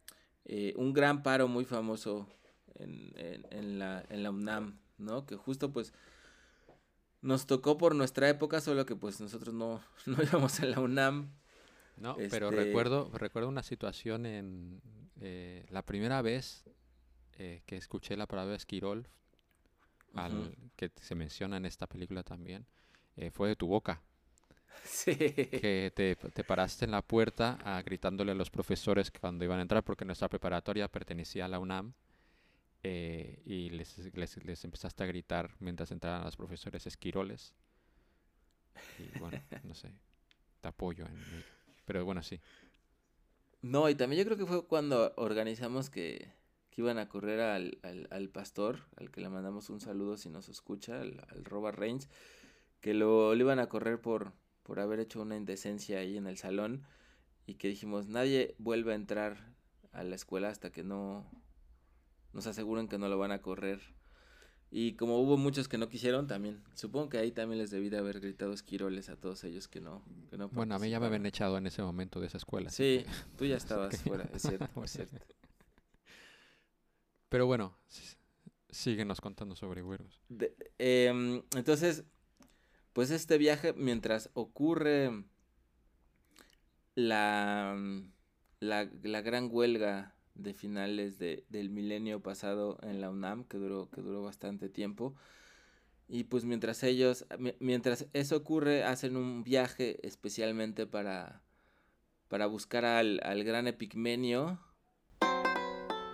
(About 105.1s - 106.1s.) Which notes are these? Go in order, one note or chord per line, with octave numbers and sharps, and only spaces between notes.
F#3 C4 C5
C5
B4
A4